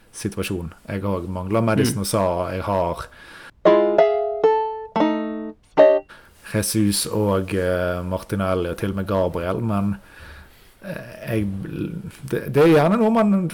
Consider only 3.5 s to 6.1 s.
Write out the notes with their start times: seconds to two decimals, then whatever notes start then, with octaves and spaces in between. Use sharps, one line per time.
3.65 G#3 E4 F4 G#4 D#5
3.98 G#4 E5 F5
4.44 A4
4.96 A3 D#4
5.77 D4 G4 C#5 D#5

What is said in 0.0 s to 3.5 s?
situasjon. Jeg har mangler Madison og Sa, jeg har